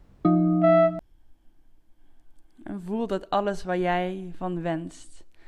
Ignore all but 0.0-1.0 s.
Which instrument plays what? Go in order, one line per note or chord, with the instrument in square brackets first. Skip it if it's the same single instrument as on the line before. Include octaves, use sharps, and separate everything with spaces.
[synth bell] F3 D#4
[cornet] E5